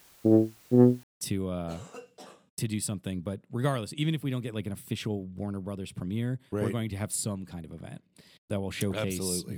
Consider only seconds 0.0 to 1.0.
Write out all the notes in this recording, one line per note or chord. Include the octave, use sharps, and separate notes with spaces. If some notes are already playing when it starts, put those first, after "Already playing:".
A2
B2